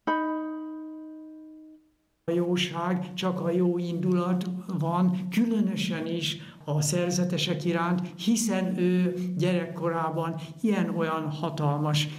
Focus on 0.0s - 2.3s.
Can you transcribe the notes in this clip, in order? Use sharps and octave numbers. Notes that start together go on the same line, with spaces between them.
D#4 B5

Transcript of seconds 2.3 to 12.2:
jóság, csak a jó indulat van, különösen is a szerzetesek iránt, hiszen ő gyerekkorában ilyen-olyan hatalmas